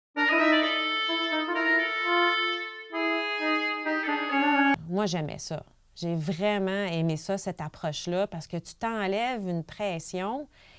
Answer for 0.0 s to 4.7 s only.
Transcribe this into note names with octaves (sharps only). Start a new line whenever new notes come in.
D4 A#4
E4 D#5
D#4 E5
D5
A4
E4
D#4
F4
E4 A#4
A4
F4
E4 G#4
D#4
D#4 G4
A4
D4 G#4
C#4 C#5
D4
C#4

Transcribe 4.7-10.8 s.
Moi, j'aimais ça. J'ai vraiment aimé ça, cette approche-là, parce que tu t'enlèves une pression